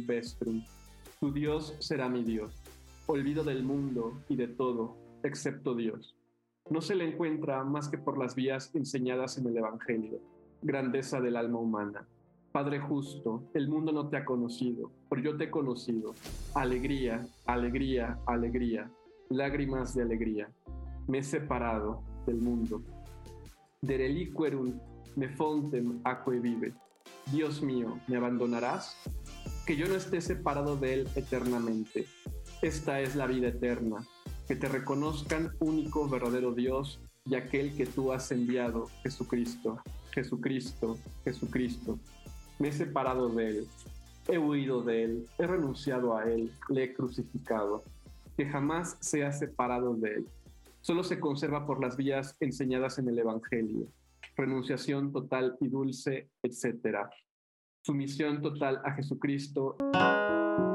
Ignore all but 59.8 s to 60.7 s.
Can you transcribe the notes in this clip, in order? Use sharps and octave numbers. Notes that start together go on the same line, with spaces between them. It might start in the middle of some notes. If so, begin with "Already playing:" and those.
Already playing: C#4
F#3
G#3 B4
E4
F#3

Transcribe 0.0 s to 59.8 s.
vestrum. Tu Dios será mi Dios. Olvido del mundo y de todo, excepto Dios no se le encuentra más que por las vías enseñadas en el Evangelio, grandeza del alma humana. Padre justo, el mundo no te ha conocido, pero yo te he conocido. Alegría, alegría, alegría, lágrimas de alegría. Me he separado del mundo. De reliquerum me fontem aquae vive. Dios mío, ¿me abandonarás? Que yo no esté separado de él eternamente. Esta es la vida eterna, que te reconozcan único, verdadero Dios y aquel que tú has enviado, Jesucristo, Jesucristo, Jesucristo. Me he separado de Él, he huido de Él, he renunciado a Él, le he crucificado. Que jamás sea separado de Él. Solo se conserva por las vías enseñadas en el Evangelio. Renunciación total y dulce, etc. Sumisión total a Jesucristo